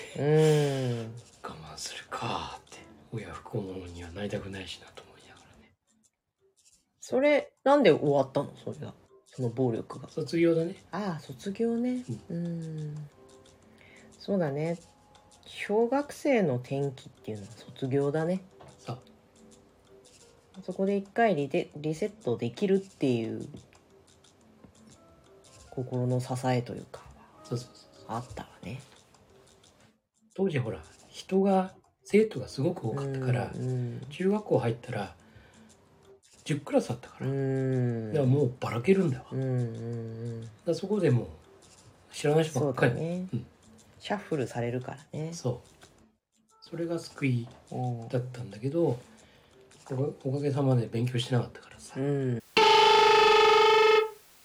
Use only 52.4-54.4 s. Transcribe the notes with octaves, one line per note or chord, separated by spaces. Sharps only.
G#4 A4